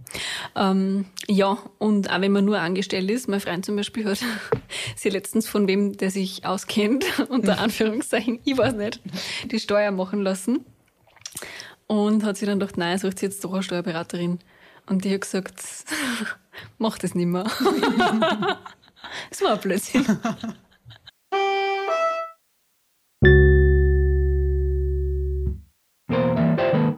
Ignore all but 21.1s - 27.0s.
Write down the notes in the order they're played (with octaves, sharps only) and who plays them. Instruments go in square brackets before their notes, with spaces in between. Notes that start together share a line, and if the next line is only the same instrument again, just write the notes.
[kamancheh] G4
E5
[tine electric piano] C#2 F#4 A6
[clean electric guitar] E2 B2 A#3 D#4 A#4 C5
E3 G3 A#3 E5
F4 G4 C5 D5 E5 G5
D#3 G#3 A#3 A4 B4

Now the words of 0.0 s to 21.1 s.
ähm, ja, und auch wenn man nur angestellt ist, mein Freund zum Beispiel hat sie letztens von wem, der sich auskennt, unter Anführungszeichen, ich weiß nicht, die Steuer machen lassen. Und hat sie dann gedacht, nein, sucht sie jetzt doch eine Steuerberaterin. Und die hat gesagt, mach das nicht mehr. das war ein Blödsinn.